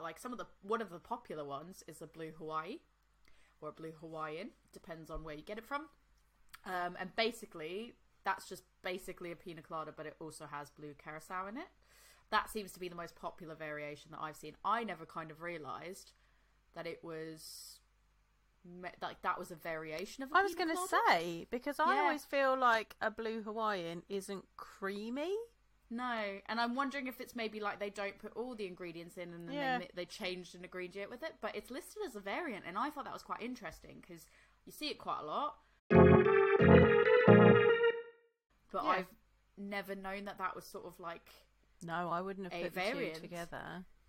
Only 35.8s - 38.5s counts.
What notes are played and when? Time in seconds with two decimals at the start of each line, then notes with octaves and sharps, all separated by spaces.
35.90 F2 C#3 F3 A3 F#4 G#4
36.25 G4 A4
36.59 F2 C#3 F3 A3 G#4 A#4
36.72 B4
36.82 G#4 A#4
37.06 A4 B4
37.21 A4
37.27 A#2 F3 G#3 G#4 A#4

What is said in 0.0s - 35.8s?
like some of the one of the popular ones is a blue Hawaii or a blue Hawaiian, depends on where you get it from. Um, and basically that's just basically a pina colada, but it also has blue curacao in it. That seems to be the most popular variation that I've seen. I never kind of realised that it was like that was a variation of. I I was going to say because I Yeah. always feel like a blue Hawaiian isn't creamy. No, and I'm wondering if it's maybe like they don't put all the ingredients in and then Yeah. they, they changed an ingredient with it, but it's listed as a variant, and I thought that was quite interesting because you see it quite a lot,